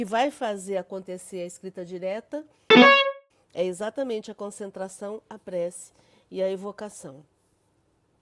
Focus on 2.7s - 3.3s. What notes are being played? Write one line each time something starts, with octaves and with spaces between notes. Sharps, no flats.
A4
B3
C#5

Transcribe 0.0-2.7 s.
vai fazer acontecer a escrita direta